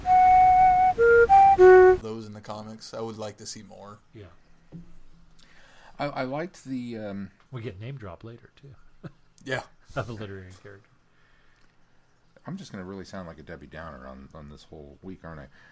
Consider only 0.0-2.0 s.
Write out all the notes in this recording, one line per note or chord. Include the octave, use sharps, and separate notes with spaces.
F#5
A#4
G5
F#4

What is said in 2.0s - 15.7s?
those in the comics. I would like to see more. Yeah, I, I liked the um, we get name drop later too Yeah, of a literary character. I'm just going to really sound like a Debbie Downer on, on this whole week, aren't